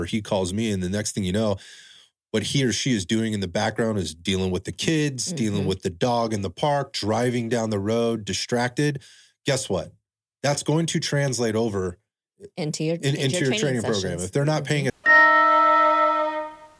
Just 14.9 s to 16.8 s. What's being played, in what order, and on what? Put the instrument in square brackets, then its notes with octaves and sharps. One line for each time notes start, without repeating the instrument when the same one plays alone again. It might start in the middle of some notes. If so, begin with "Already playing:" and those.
[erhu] D#4 [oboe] E5 [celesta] A#6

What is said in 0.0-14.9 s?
or he calls me, and the next thing you know, what he or she is doing in the background is dealing with the kids, mm-hmm. dealing with the dog in the park, driving down the road, distracted. Guess what? That's going to translate over into your, in, into, into your, training, training program. If they're not paying mm-hmm.